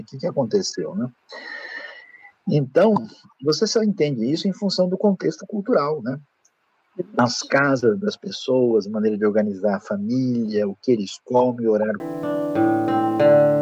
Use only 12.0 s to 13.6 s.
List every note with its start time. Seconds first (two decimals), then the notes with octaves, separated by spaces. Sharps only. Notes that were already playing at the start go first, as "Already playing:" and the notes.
Already playing: D3 E3 C4
12.23 D4
12.55 A2
12.88 C4
13.20 D3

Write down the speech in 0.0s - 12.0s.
O que, que aconteceu, né? Então, você só entende isso em função do contexto cultural, né? Nas casas das pessoas, maneira de organizar a família, o que eles comem, o horário